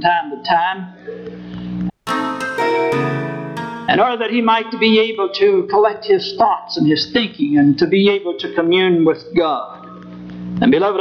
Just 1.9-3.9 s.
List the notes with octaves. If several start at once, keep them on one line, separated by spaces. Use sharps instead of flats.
A3 C4 D#4
C5
E4 F#4 A#4
C#3 E3 A3 B3
A#3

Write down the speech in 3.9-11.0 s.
in order that He might be able to collect His thoughts and His thinking and to be able to commune with God. And beloved,